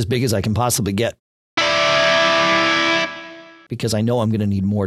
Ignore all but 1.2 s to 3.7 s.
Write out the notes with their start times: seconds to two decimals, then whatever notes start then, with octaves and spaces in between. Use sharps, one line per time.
1.58 E4 D5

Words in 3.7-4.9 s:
because I know I'm going to need more